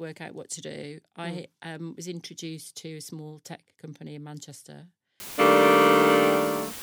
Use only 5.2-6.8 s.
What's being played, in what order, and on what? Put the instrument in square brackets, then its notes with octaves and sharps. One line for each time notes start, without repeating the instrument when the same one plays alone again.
[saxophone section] D#3 G3 A3 A#3 D4